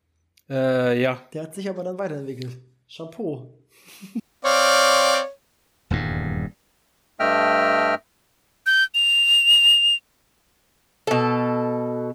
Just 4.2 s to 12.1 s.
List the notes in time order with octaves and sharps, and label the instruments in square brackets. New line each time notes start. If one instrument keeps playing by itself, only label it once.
[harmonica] C4 D5 F5 [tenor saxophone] C#5
[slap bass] D#1 E2 G2
[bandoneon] G2 A3 D#5 E5 G5 F6
[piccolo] G6
F7
[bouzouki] B2 A4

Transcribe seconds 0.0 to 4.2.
Äh, ja. Der hat sich aber dann weiterentwickelt. Chapeau.